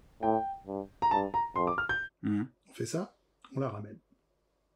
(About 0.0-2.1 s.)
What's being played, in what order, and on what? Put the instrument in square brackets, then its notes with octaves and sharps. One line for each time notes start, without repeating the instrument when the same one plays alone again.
[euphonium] A2 [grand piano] G5
[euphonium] G2
[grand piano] A#5
[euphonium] G2 [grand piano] A5
[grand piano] A#5
[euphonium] F2 [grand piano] C6
[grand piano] D6
F6
G6